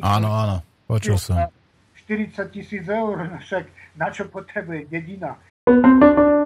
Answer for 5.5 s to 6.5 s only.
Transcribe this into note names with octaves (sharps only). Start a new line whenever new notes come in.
B3
C4
D4
D4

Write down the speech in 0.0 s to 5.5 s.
Áno, áno, počul som. 40 tisíc eur, no však na čo potrebuje dedina.